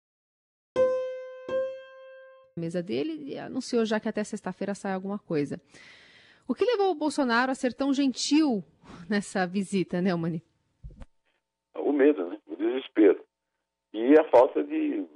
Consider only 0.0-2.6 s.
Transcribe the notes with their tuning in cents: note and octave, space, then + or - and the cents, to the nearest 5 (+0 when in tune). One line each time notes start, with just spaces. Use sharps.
C5 -30
C5 +10